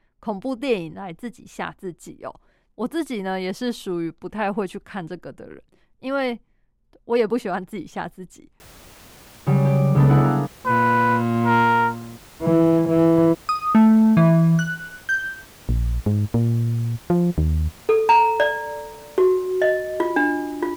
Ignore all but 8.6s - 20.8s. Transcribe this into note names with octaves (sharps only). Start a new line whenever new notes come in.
C#3 F#3 G3
G4
C#2 C#3 G#3 B3 D4 A4
D4 E4 G#4 F#5
A#4 F5
A#2 B4
A#4
E3
E3
D#6
A3
E3
F#6
G6
A#1
G#2
A#2
F3
D#2
A4
A#5
D5
F#4
D#5
F4
D4
F4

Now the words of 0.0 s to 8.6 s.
恐怖电影来自己吓自己哦？我自己呢，也是属于不太会去看这个的人，因为我也不喜欢自己吓自己。